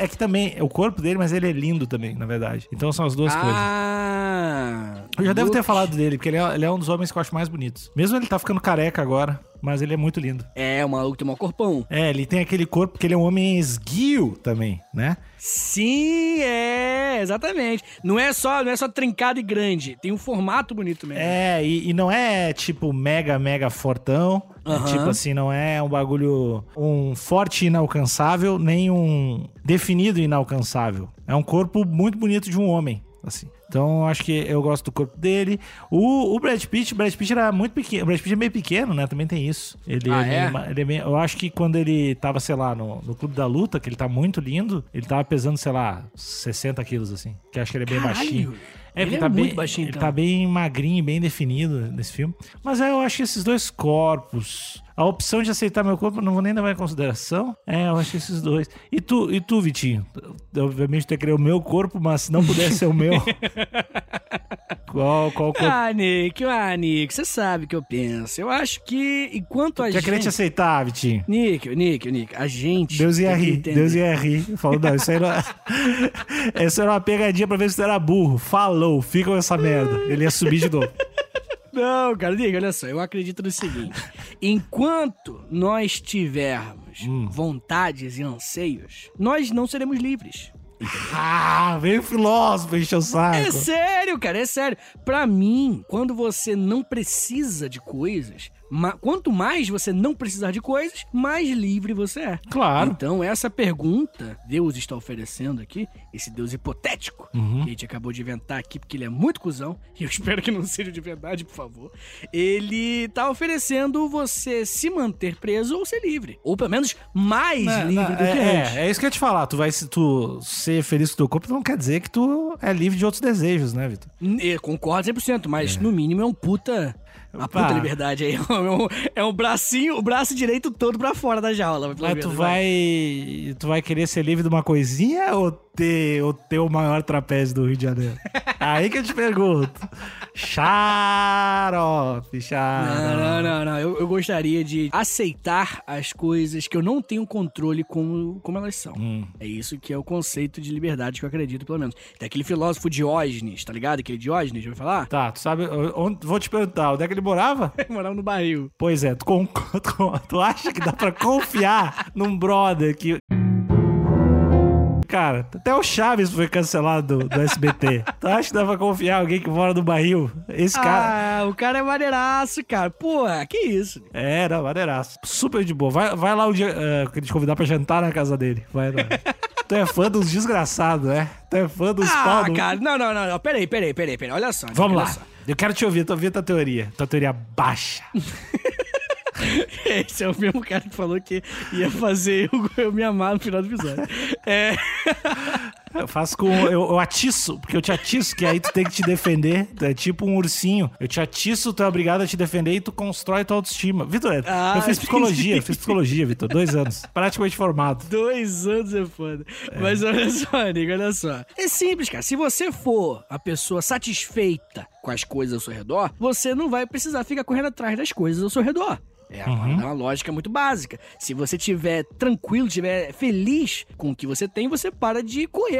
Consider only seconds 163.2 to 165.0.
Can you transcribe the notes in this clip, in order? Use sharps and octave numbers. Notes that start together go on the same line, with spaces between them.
A2 F#3
D#1 A2 F3 G#3
A#1 E2
C4 F4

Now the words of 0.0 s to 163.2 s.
É que também é o corpo dele, mas ele é lindo também, na verdade. Então são as duas coisas. Ah. Eu já devo ter Luke- falado dele, porque ele é, ele é um dos homens que eu acho mais bonitos. Mesmo ele tá ficando careca agora, mas ele é muito lindo. É, o maluco tem um corpão. É, ele tem aquele corpo que ele é um homem esguio também, né? Sim, é, exatamente. Não é só, não é só trincado e grande, tem um formato bonito mesmo. É, e, e não é tipo mega, mega fortão. É Aham. tipo assim, não é um bagulho. Um forte inalcançável, nem um definido inalcançável. É um corpo muito bonito de um homem, assim. Então, eu acho que eu gosto do corpo dele. O, o Brad Pitt, o Brad Pitt era muito pequeno. O Brad Pitt é meio pequeno, né? Também tem isso. Ele Ah, é, é? meio ele é meio- eu acho que quando ele tava, sei lá, no, no Clube da Luta, que ele tá muito lindo, ele tava pesando, sei lá, 60 quilos, assim. Que eu acho que ele é bem Caralho, baixinho. ele porque é tá muito bem, baixinho, Ele então. tá bem magrinho, bem definido nesse filme. Mas é, eu acho que esses dois corpos. A opção de aceitar meu corpo não vou nem levar em consideração. É, eu acho esses dois. E tu, e tu Vitinho? Obviamente tu ia querer o meu corpo, mas se não pudesse ser o meu. qual, qual corpo? Ah, Nick, ah, Nick, você sabe o que eu penso. Eu acho que enquanto a Tu ia querer te gente... aceitar, Vitinho? Nick, Nick, Nick, a gente... Deus ia rir. Deus ia rir. Falou, não, isso aí não... Isso era uma pegadinha pra ver se tu era burro. Falou, fica com essa merda. Ele ia subir de novo. Não, cara, Nick, olha só, eu acredito no seguinte. Enquanto nós tivermos Hum. vontades e anseios, nós não seremos livres. Ah, veio o filósofo encher o saco. É sério, cara, é sério. Pra mim, quando você não precisa de coisas, ma- quanto mais você não precisar de coisas, mais livre você é. Claro. Então, essa pergunta, Deus está oferecendo aqui, esse Deus hipotético, Uhum. que a gente acabou de inventar aqui, porque ele é muito cuzão, e eu espero que não seja de verdade, por favor. Ele tá oferecendo você se manter preso ou ser livre. Ou pelo menos mais Não, livre não, do que é, antes. é, é isso que eu ia te falar. Tu vai se tu ser feliz com teu corpo, não quer dizer que tu é livre de outros desejos, né, Vitor? Eu concordo 100%, mas no mínimo é um puta. Uma puta liberdade aí. É um, é um bracinho, o braço direito todo pra fora da jaula. Mas tu vai. Tu vai querer ser livre de uma coisinha ou ter, o maior trapézio do Rio de Janeiro? Aí que eu te pergunto. Xarope, xarope. Não, não, não, não. Eu, eu gostaria de aceitar as coisas que eu não tenho controle como, como elas são. Hum. É isso que é o conceito de liberdade que eu acredito, pelo menos. Tem aquele filósofo Diógenes, tá ligado? Aquele Diógenes, ouviu falar? Tá, tu sabe. Onde, vou te perguntar, onde é que ele morava? Morava no barril. Pois é, tu, tu, tu acha que dá pra confiar num brother que.